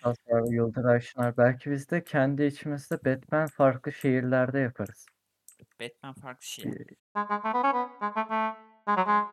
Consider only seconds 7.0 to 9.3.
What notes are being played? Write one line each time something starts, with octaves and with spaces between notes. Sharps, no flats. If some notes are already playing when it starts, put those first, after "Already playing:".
G#3
G#3
A3
B3
C#4
B3
G#3
A3
A3
G#3
F#3
G#3